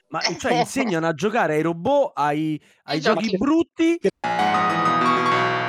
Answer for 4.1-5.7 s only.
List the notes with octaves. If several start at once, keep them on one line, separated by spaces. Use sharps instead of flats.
A#1 G#5
G#2 F#5
A#1 D#6
E3 D#6
B1 D#6
B2 C#6
B2
C#6
B1